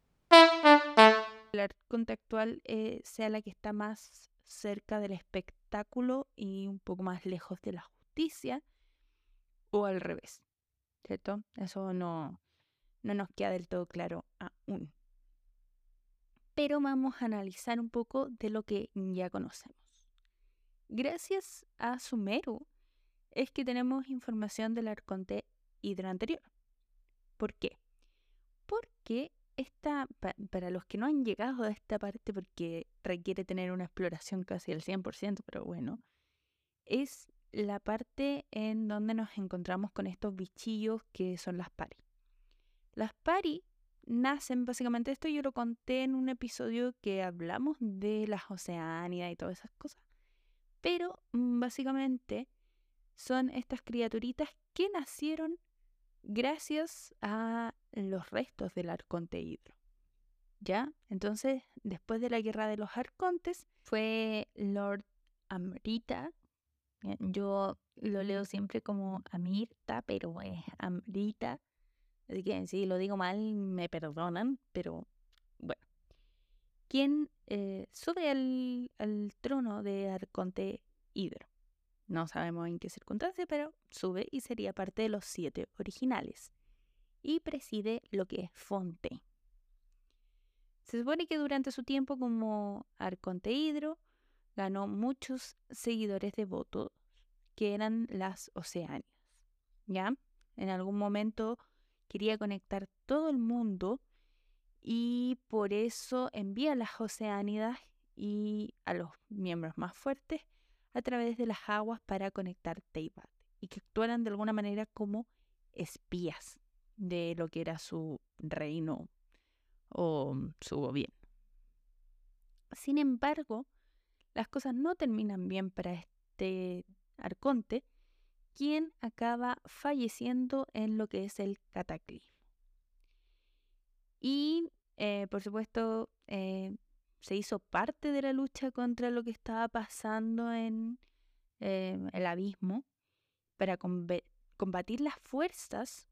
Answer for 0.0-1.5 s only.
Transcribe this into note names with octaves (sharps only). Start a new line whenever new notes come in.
E4
D4
A3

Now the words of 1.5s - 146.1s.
el arconte actual eh, sea la que está más cerca del espectáculo y un poco más lejos de la justicia o al revés, ¿cierto? Eso no, no nos queda del todo claro aún. Pero vamos a analizar un poco de lo que ya conocemos. Gracias a Sumeru es que tenemos información del arconte hidro anterior. ¿Por qué? Porque esta, para los que no han llegado a esta parte, porque requiere tener una exploración casi al 100%, pero bueno, es la parte en donde nos encontramos con estos bichillos que son las pari. Las pari nacen básicamente, esto yo lo conté en un episodio que hablamos de las oceánidas y todas esas cosas, pero mm, básicamente son estas criaturitas que nacieron gracias a los restos del arconte hidro. ¿Ya? Entonces, después de la guerra de los arcontes, fue Lord Amrita. Yo lo leo siempre como Amirta, pero es Amrita. Así que si lo digo mal, me perdonan, pero bueno. Quien eh, sube al, al trono de Arconte Hidro. No sabemos en qué circunstancia, pero sube y sería parte de los siete originales. Y preside lo que es Fonte. Se supone que durante su tiempo como Arconte Hidro ganó muchos seguidores devotos que eran las Oceánias. ¿Ya? En algún momento quería conectar todo el mundo y por eso envía a las Oceánidas y a los miembros más fuertes a través de las aguas para conectar Teibat y que actuaran de alguna manera como espías de lo que era su reino o su gobierno. Sin embargo, las cosas no terminan bien para este arconte, quien acaba falleciendo en lo que es el cataclismo. Y, eh, por supuesto, eh, se hizo parte de la lucha contra lo que estaba pasando en eh, el abismo para combatir las fuerzas